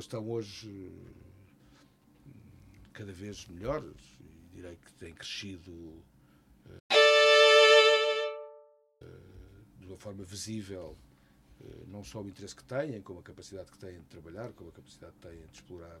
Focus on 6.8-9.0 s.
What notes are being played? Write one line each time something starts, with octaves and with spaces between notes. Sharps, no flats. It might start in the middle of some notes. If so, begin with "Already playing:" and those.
A4 D5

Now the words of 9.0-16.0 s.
de uma forma visível uh, não só o interesse que têm, como a capacidade que têm de trabalhar, como a capacidade que têm de explorar